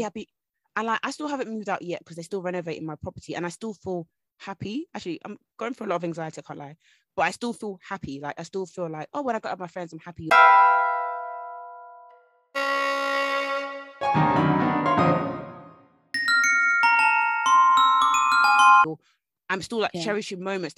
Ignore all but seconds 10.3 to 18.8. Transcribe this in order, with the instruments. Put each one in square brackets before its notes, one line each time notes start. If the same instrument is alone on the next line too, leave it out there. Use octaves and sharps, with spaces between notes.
[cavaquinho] B4 E5 F5 G5
[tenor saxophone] C#4
[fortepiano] C#5 G#5 C#6
D#2 C3 D#3 D4
F#2 D3 D#4 B5
D#3 B3 D4
C#5 F5 C6
E2 A2 C#3 F3 D#5 D#6
[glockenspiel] A#6
F6
C#7
A#5
A5
C6
E6
D6
D#7
F6
G#5
C6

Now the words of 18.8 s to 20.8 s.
Or I'm still like Yeah. cherishing moments.